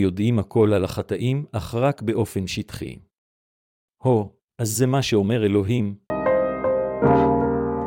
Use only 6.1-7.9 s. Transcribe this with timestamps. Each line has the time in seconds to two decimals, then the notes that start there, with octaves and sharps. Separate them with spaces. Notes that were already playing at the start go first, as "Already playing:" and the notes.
Already playing: C2 C3 D#3 D#5
6.26 C5
6.64 C5
7.02 D#2 C#3 G3 A#4
7.41 A#4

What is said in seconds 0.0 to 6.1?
יודעים הכל על החטאים, אך רק באופן שטחי. הו, אז זה מה שאומר אלוהים,